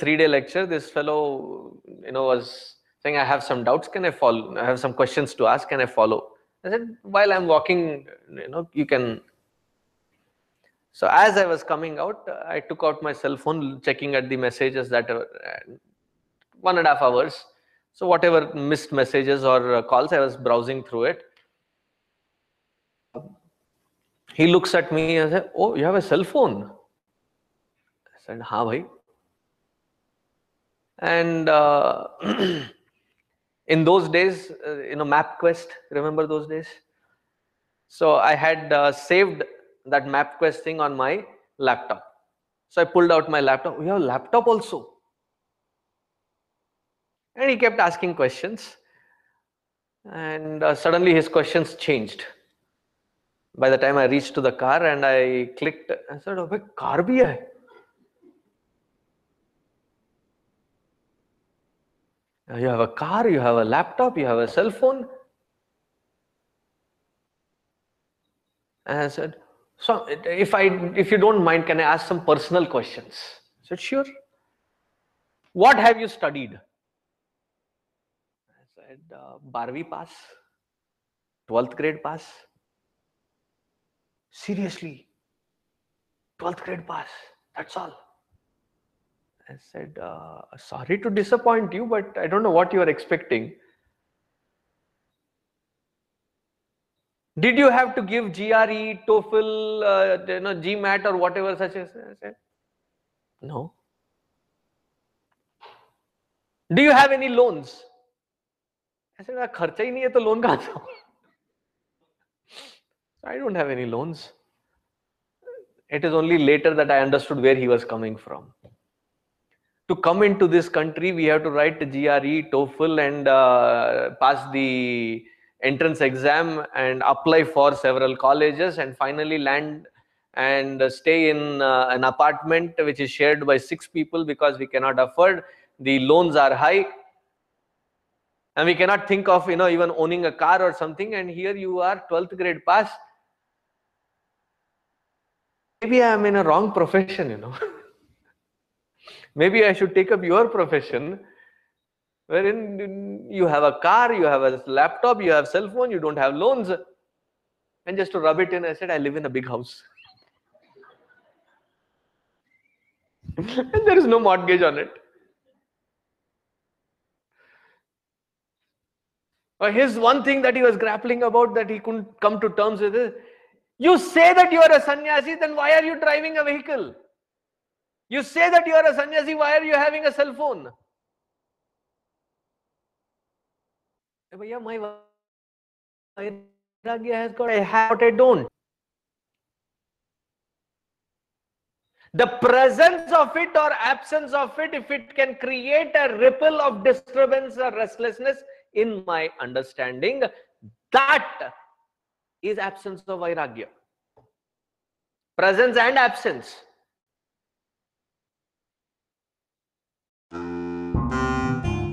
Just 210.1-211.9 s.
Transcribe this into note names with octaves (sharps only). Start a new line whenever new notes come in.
F2
C#2 A#2 B3
C3
B2 D#3 B3
D2 G#2 D3 F4